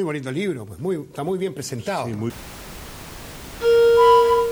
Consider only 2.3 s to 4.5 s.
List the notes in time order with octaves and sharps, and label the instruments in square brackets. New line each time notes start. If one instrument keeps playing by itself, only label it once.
[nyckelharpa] A#4
[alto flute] B5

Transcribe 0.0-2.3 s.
bonito libro, pues muy, está muy bien presentado. y muy